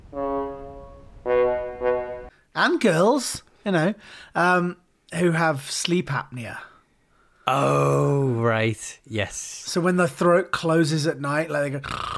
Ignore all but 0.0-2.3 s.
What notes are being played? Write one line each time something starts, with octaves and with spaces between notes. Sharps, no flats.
C#3
B2
B2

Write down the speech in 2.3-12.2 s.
and girls, you know, um, who have sleep apnea. Oh, right. Yes. So when the throat closes at night, like they go,